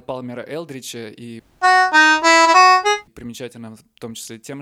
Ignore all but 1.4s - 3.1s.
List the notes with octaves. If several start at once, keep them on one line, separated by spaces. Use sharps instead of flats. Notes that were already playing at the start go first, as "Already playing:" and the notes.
F#4
D#4
E4
E4
F#4
G#4